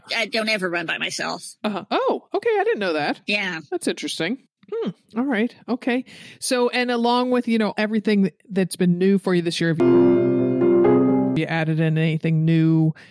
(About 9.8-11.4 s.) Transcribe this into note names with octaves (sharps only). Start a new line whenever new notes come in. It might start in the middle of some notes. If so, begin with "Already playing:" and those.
Already playing: C3 F4
G3
C3
C3
G3 F4
C3 G#4
G3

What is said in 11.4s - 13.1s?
you added in anything new